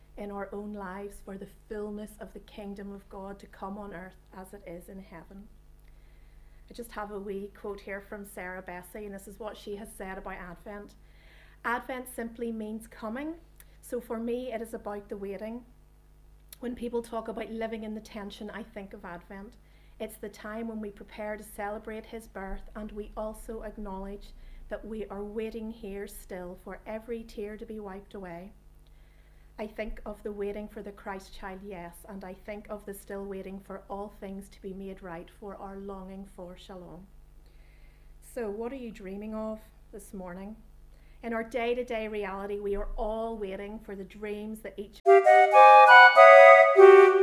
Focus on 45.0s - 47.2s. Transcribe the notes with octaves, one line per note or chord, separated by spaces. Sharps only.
G4 F5
D#5 F#5
C5 D#5 G#5 D6
F#5 G5 B5 F#6
C#5 E5 F#5 D#6
F#4 G4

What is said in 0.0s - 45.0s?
in our own lives for the fullness of the kingdom of God to come on earth as it is in heaven. I just have a wee quote here from Sarah Bessey, and this is what she has said about Advent. Advent simply means coming. So for me, it is about the waiting. When people talk about living in the tension, I think of Advent. It's the time when we prepare to celebrate his birth and we also acknowledge that we are waiting here still for every tear to be wiped away. I think of the waiting for the Christ child, yes, and I think of the still waiting for all things to be made right, for our longing for shalom. So, what are you dreaming of this morning? In our day to day reality, we are all waiting for the dreams that each